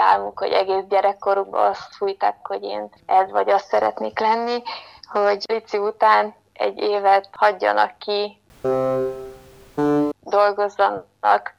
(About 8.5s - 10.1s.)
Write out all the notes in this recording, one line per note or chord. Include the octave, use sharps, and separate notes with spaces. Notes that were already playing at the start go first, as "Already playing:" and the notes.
C3
D3